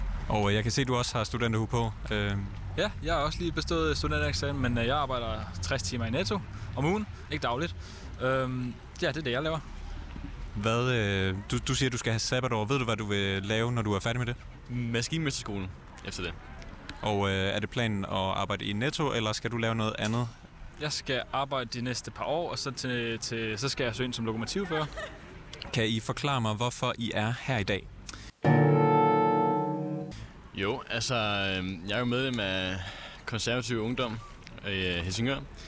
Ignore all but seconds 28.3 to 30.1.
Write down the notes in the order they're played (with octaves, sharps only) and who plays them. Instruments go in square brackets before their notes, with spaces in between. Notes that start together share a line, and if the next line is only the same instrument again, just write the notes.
[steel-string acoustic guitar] A#2 [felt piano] D3 [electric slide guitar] D#3 F#3 [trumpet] A4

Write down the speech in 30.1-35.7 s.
Jo, altså, øhm, jeg er jo medlem af konservativ ungdom i øh, Helsingør,